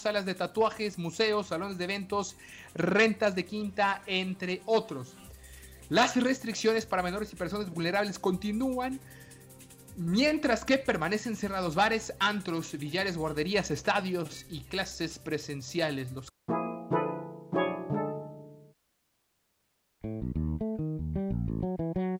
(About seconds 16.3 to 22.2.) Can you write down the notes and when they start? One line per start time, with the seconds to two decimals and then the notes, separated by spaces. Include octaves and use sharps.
16.48 F3 A#3 E4 G#4
16.91 D3 F3 E4 G#4 A4 B4
17.52 F3 F#3 D4 E4 G#4 C#5
17.90 D3 G#3 A4
20.04 A2
20.22 B1
20.35 D#2
20.61 A3
20.79 D#3
20.99 D#2
21.16 G3
21.30 A#1
21.48 A1
21.63 F#3
21.79 E3
21.96 F#3